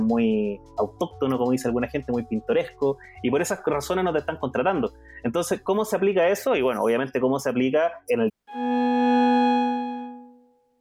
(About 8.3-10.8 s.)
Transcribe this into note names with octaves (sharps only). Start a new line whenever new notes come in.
B3 G#5